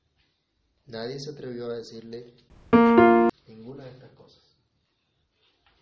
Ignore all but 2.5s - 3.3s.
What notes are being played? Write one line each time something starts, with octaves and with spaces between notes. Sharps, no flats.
A#3
F4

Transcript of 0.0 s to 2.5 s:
Nadie se atrevió a decirle